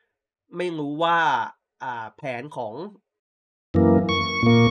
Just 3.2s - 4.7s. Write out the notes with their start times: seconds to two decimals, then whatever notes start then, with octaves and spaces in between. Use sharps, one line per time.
3.74 F#2 E3 A#3
4.09 C#6
4.43 A#2 A#3